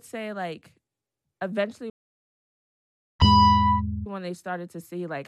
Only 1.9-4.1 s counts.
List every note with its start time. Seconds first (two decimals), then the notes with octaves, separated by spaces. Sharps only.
3.21 E2 G#2 G#3 B5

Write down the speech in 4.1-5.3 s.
when they started to see like